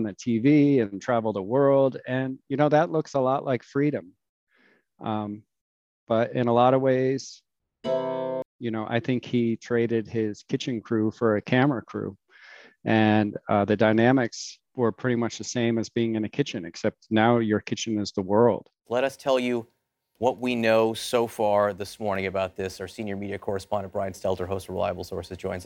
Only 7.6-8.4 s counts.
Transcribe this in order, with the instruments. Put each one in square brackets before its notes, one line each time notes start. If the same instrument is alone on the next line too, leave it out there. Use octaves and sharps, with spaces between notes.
[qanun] C3 E3 E4 B5